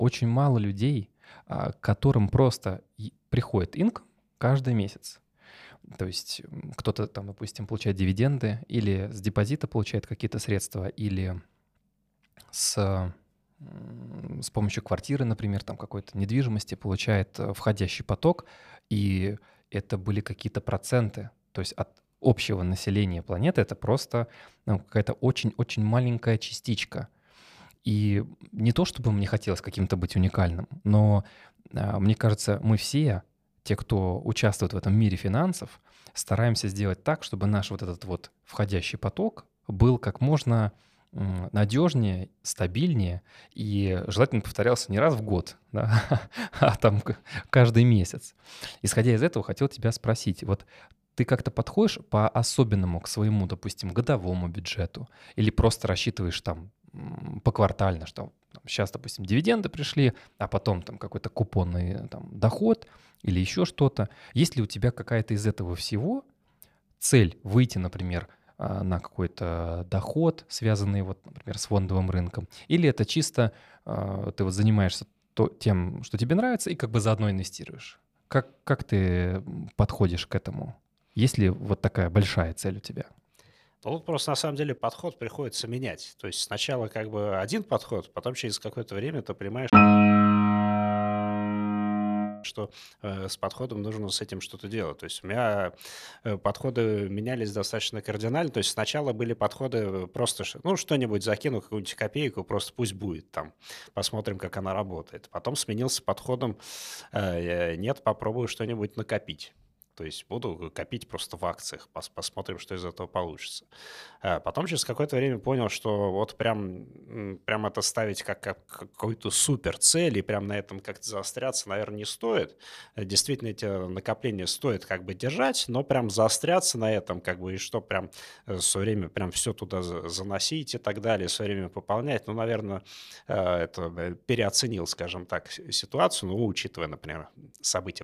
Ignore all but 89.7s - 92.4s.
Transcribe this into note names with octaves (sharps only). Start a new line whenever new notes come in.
G#2 E6 D#7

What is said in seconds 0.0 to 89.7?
очень мало людей, а, которым просто приходит income каждый месяц. То есть кто-то там, допустим, получает дивиденды или с депозита получает какие-то средства, или с с помощью квартиры, например, там какой-то недвижимости получает э, входящий поток, и это были какие-то проценты, то есть от общего населения планеты это просто ну, какая-то очень-очень маленькая частичка. И не то, чтобы мне хотелось каким-то быть уникальным, но а, мне кажется, мы все, те, кто участвует в этом мире финансов, стараемся сделать так, чтобы наш вот этот вот входящий поток был как можно надежнее, стабильнее и желательно повторялся не раз в год, да, а там каждый месяц. Исходя из этого, хотел тебя спросить, вот ты как-то подходишь по-особенному к своему, допустим, годовому бюджету или просто рассчитываешь там поквартально, что там, сейчас, допустим, дивиденды пришли, а потом там какой-то купонный там, доход или еще что-то. Есть ли у тебя какая-то из этого всего цель выйти, например, на какой-то доход, связанный, вот, например, с фондовым рынком? Или это чисто а, ты вот занимаешься тем, что тебе нравится, и как бы заодно инвестируешь? Как, как ты подходишь к этому? Есть ли вот такая большая цель у тебя? То тут просто на самом деле подход приходится менять. То есть сначала как бы один подход, потом через какое-то время ты понимаешь,